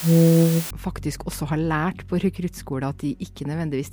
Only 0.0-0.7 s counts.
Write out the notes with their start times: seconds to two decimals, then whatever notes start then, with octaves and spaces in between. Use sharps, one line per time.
0.03 E3